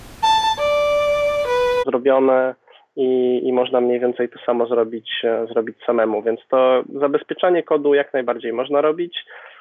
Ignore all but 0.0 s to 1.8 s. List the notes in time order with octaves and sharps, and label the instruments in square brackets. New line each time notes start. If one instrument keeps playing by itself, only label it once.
[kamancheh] A5
D5
B4